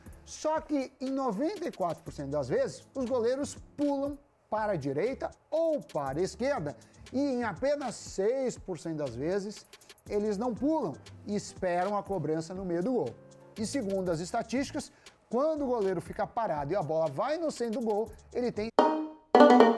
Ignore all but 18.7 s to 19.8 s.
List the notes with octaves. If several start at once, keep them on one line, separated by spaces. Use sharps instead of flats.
D#4
B3
D4
B3
A#3